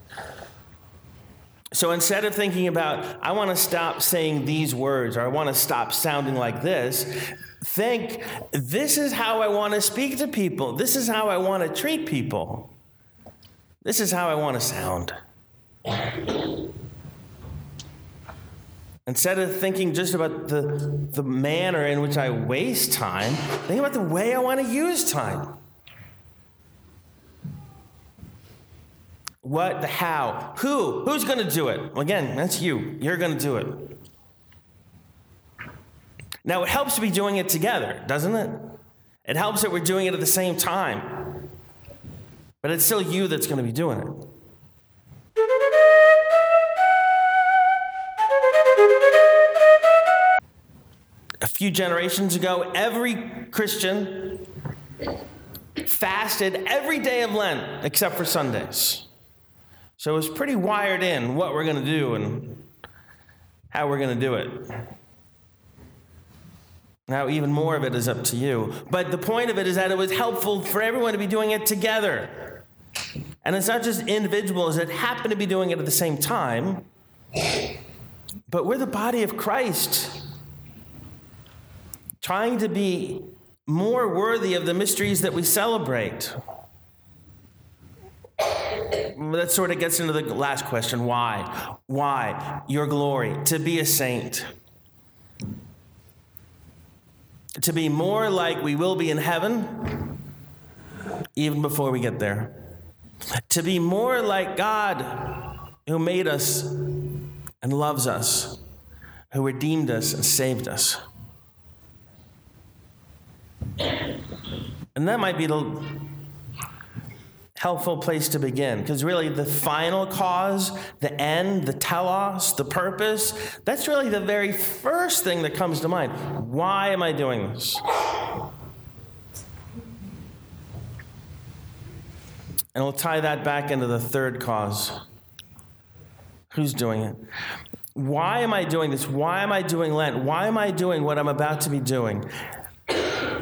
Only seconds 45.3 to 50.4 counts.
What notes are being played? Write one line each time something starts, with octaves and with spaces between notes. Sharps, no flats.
A4
C5
C#5
D#5
E5
F#5
A5
C#5
C5
D#5
C5
G#4
C5
C#5
D#5
E5
D#5
E5
F#5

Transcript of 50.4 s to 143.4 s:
A few generations ago, every Christian fasted every day of Lent except for Sundays. So it was pretty wired in what we're going to do and how we're going to do it. Now, even more of it is up to you. But the point of it is that it was helpful for everyone to be doing it together. And it's not just individuals that happen to be doing it at the same time, but we're the body of Christ, trying to be more worthy of the mysteries that we celebrate. That sort of gets into the last question why? Why? Your glory, to be a saint. To be more like we will be in heaven, even before we get there. To be more like God who made us and loves us, who redeemed us and saved us. And that might be the helpful place to begin because really the final cause, the end, the telos, the purpose, that's really the very first thing that comes to mind. Why am I doing this? And we'll tie that back into the third cause. Who's doing it? Why am I doing this? Why am I doing Lent? Why am I doing what I'm about to be doing?